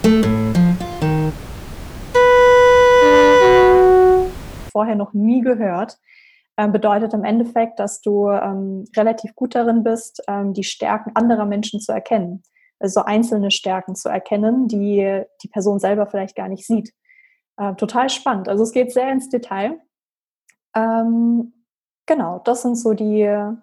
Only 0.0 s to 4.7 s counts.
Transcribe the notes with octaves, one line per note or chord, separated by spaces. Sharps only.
A3
A2
F3
F4
D#3
B4
D4
F#4